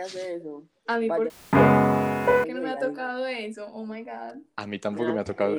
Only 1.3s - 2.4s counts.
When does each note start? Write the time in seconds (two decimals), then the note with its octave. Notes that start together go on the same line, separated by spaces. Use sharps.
1.53 F#2 C#3 G#3 B3
2.27 B4